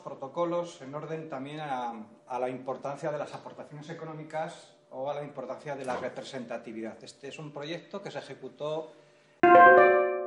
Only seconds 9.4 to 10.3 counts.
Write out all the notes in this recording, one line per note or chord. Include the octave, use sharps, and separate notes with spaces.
F4
C5
F#4
D5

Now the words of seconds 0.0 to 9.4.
protocolos en orden también a, la importancia de las aportaciones económicas o a la importancia de la representatividad. Este es un proyecto que se ejecutó